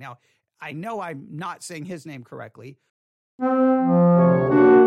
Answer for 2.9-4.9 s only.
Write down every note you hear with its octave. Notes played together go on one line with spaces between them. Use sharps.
C4
F3
D2 C3 C#5
A#3 D4 F#4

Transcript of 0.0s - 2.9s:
Now, I know I'm not saying his name correctly.